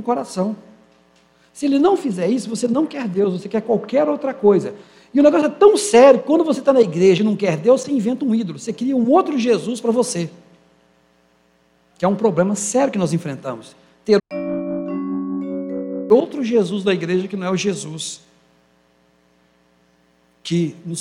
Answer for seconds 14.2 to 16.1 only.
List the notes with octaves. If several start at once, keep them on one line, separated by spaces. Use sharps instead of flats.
F#3 C#4 E4 D5
G3 C#4 F#4
G3 C#4 F#4 C#5
B4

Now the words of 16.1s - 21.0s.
outro Jesus da igreja que não é o Jesus que nos